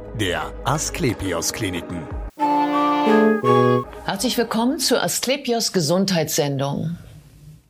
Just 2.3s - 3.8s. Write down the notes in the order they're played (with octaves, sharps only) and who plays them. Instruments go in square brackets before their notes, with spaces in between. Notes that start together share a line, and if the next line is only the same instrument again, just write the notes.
[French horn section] D3 F3 D4 [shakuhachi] A5
[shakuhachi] D6
[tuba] A3 [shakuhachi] G#4
[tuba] B2 [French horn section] G#4 [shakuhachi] C#6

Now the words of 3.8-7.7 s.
Herzlich willkommen zur Asklepios Gesundheitssendung.